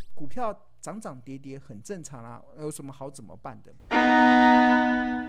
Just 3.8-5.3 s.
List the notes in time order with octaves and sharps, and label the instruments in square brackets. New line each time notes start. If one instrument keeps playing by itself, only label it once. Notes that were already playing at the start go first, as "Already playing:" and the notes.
[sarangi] B3 [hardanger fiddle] D#4 A#5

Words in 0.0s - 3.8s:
股票涨涨跌跌很正常啊，有什么好怎么办的？